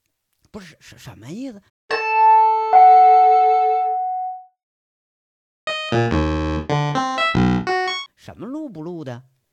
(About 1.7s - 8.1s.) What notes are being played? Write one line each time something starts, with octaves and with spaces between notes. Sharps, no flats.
A4 A5
F#5
D#5
A#2
D#2
D3
C4
E5
B1
F#4
C#6